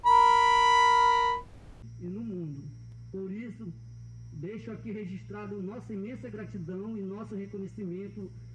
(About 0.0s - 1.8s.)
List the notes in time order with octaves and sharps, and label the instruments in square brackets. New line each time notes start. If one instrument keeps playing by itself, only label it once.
[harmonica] A#4 B5